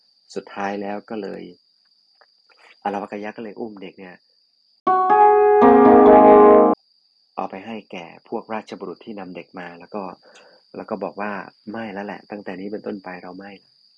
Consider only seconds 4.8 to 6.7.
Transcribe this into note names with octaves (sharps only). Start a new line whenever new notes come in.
F#4
G#4
A#3 C4
D#3 A#3
G#3
F#5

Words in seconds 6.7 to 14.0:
เอาไปให้แก่พวกราชบุรุษที่นำเด็กมา แล้วก็แล้วก็บอกว่าไม่แล้วแหละ ตั้งแต่นี้เป็นต้นไปเราไม่